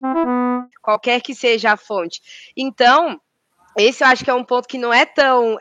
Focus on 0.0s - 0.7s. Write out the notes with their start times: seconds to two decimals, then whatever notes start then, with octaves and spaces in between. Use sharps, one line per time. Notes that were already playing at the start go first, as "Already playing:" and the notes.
0.03 C4
0.14 E4
0.25 B3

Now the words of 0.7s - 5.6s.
Qualquer que seja a fonte. Então, esse eu acho que é um ponto que não é tão.